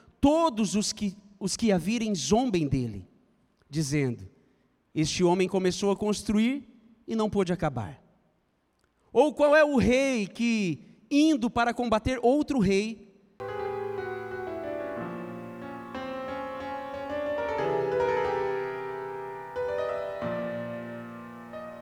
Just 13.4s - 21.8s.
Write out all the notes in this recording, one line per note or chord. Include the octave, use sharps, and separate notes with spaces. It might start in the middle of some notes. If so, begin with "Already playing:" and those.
Already playing: A2 G4 B4 C5
G#4
G4
G#4
F#4
F#4
E4
D4
C#4
A#2 F3
C#4
C4
C#4
C#4
C#4
D4
D4
A#4
A4
C3 E3 G#4
B4
A#4
A4
G#4
G4
B4
D5
D#5
E5
A#2 F3 D5
D#5